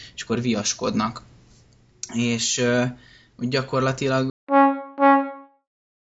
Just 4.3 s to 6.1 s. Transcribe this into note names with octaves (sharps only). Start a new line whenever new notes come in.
C#4
C#4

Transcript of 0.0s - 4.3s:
és akkor viaskodnak. És gyakorlatilag